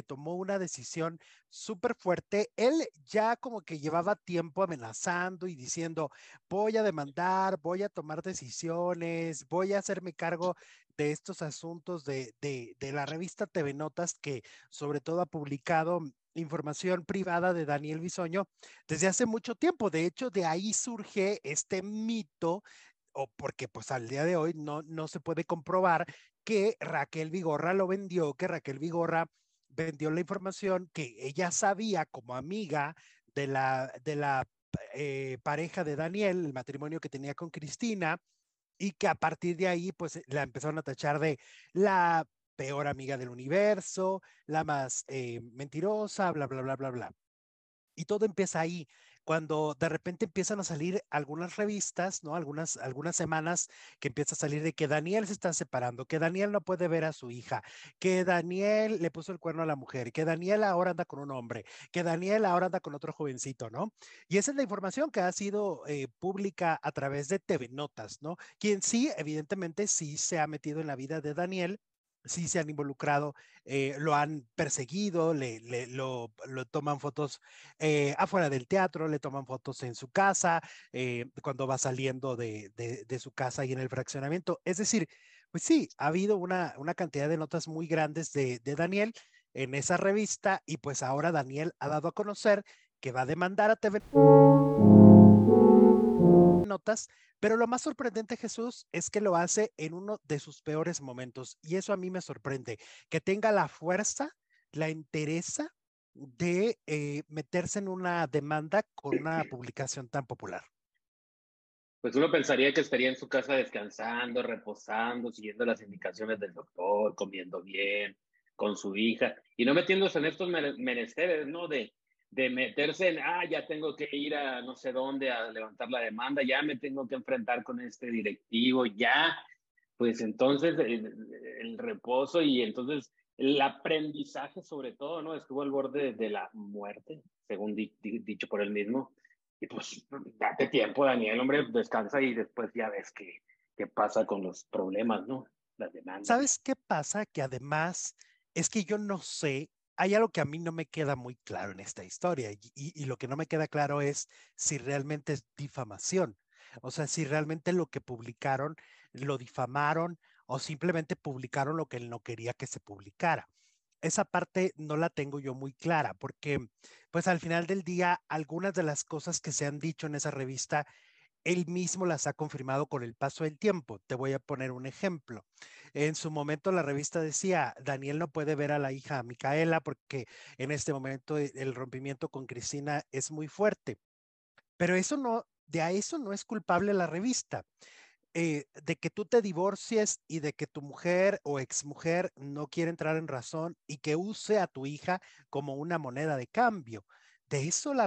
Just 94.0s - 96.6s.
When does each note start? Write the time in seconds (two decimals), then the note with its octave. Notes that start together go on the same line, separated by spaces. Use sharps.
94.15 D3 C#4 A4
94.78 G#2 C3 F3 G#3
95.47 G#3 A#3 B3 F#4 G#4 A4
96.17 F#1 D#3 F3